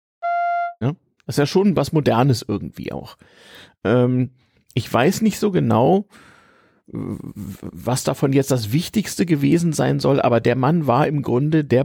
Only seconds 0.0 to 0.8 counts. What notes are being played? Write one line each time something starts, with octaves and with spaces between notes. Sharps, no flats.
F5